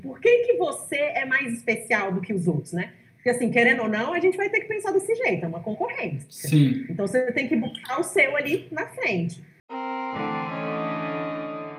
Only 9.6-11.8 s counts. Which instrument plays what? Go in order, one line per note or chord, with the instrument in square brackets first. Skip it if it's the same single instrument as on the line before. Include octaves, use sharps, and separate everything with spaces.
[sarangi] C4 [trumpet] A#4
[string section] D3 E3 A3 [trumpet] D4
[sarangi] C#4 [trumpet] D#5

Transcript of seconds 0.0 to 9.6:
Por que, que você é mais especial do que os outros, né? Porque, assim, querendo ou não, a gente vai ter que pensar desse jeito, é uma concorrência. Sim. Então, você tem que buscar o seu ali na frente.